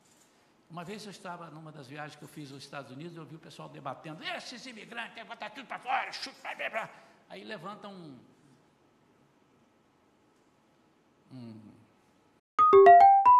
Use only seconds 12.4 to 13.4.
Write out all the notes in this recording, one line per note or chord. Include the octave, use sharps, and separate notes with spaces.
D#6
G4
F5
G5
B5